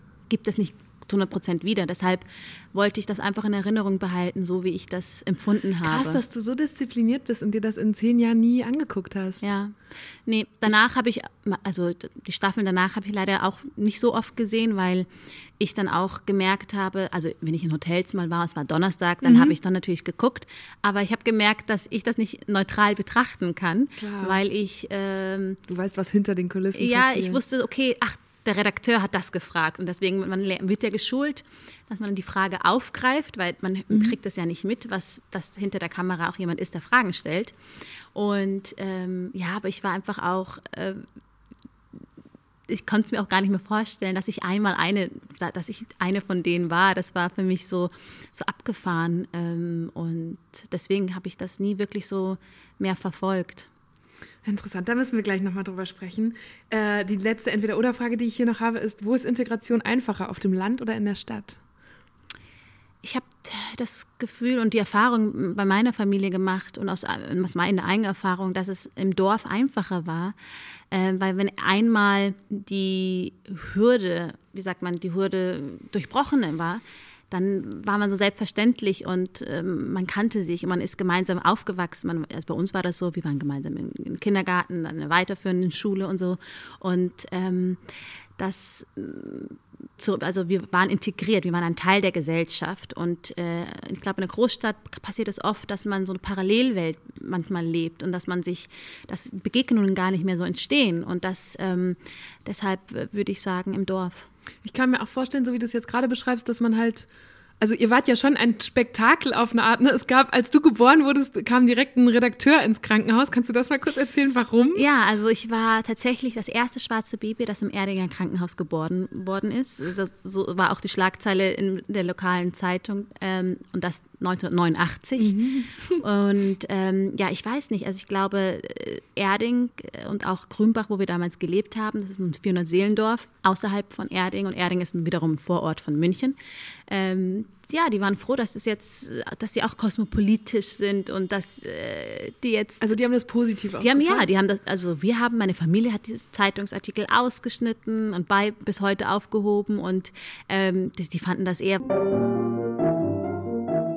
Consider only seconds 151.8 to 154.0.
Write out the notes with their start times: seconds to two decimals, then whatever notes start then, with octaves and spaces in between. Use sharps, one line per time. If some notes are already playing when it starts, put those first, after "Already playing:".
Already playing: C4
151.90 G3 D5
152.12 A#2
152.35 F4
152.57 A#3
152.79 E3 E5
153.01 G2
153.23 F4 F5
153.46 A#3
153.68 E3 E5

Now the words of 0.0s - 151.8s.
gibt es nicht zu 100 Prozent wieder. Deshalb wollte ich das einfach in Erinnerung behalten, so wie ich das empfunden habe. Krass, dass du so diszipliniert bist und dir das in zehn Jahren nie angeguckt hast. Ja. Nee, danach habe ich, also die Staffeln danach habe ich leider auch nicht so oft gesehen, weil ich dann auch gemerkt habe, also wenn ich in Hotels mal war, es war Donnerstag, dann mhm. habe ich dann natürlich geguckt, aber ich habe gemerkt, dass ich das nicht neutral betrachten kann, Klar. weil ich... Ähm, du weißt, was hinter den Kulissen ja, passiert. Ja, ich wusste, okay, ach, der Redakteur hat das gefragt und deswegen man wird ja geschult, dass man die Frage aufgreift, weil man mhm. kriegt das ja nicht mit, was das hinter der Kamera auch jemand ist, der Fragen stellt. Und ähm, ja, aber ich war einfach auch, äh, ich konnte es mir auch gar nicht mehr vorstellen, dass ich einmal eine, dass ich eine von denen war. Das war für mich so, so abgefahren ähm, und deswegen habe ich das nie wirklich so mehr verfolgt. Interessant, da müssen wir gleich nochmal drüber sprechen. Äh, die letzte Entweder-Oder-Frage, die ich hier noch habe, ist, wo ist Integration einfacher, auf dem Land oder in der Stadt? Ich habe das Gefühl und die Erfahrung bei meiner Familie gemacht und aus, aus meiner eigenen Erfahrung, dass es im Dorf einfacher war, äh, weil wenn einmal die Hürde, wie sagt man, die Hürde durchbrochen war, dann war man so selbstverständlich und ähm, man kannte sich und man ist gemeinsam aufgewachsen. Man, also bei uns war das so, wir waren gemeinsam im, im Kindergarten, dann eine weiterführende Schule und so. Und ähm, das, zu, also wir waren integriert, wir waren ein Teil der Gesellschaft. Und äh, ich glaube, in der Großstadt passiert es oft, dass man so eine Parallelwelt manchmal lebt und dass man sich, dass Begegnungen gar nicht mehr so entstehen. Und das ähm, deshalb würde ich sagen, im Dorf. Ich kann mir auch vorstellen, so wie du es jetzt gerade beschreibst, dass man halt also ihr wart ja schon ein Spektakel auf eine Art. Ne? Es gab, als du geboren wurdest, kam direkt ein Redakteur ins Krankenhaus. Kannst du das mal kurz erzählen, warum? Ja, also ich war tatsächlich das erste schwarze Baby, das im Erdinger Krankenhaus geboren worden ist. Das so war auch die Schlagzeile in der lokalen Zeitung ähm, und das 1989. Mhm. Und ähm, ja, ich weiß nicht, also ich glaube, äh, Erding und auch Grünbach, wo wir damals gelebt haben, das ist ein 400-Seelendorf außerhalb von Erding und Erding ist wiederum ein Vorort von München ähm, ja, die waren froh, dass es jetzt, dass sie auch kosmopolitisch sind und dass äh, die jetzt. Also die haben das positiv Die haben ja, die haben das. Also wir haben, meine Familie hat diese Zeitungsartikel ausgeschnitten und bei bis heute aufgehoben und ähm, die, die, fanden das eher